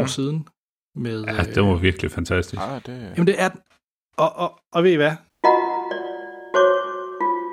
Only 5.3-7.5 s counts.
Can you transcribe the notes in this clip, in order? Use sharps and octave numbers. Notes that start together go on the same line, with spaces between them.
F4 F#4 D#5 F#5 A#5
D5
F#4 C5 C#5 D6
F4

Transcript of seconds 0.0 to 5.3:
år siden. Med, Ja, det var virkelig fantastisk. Ah, det... Jamen det er den. Og, og, og ved I hvad?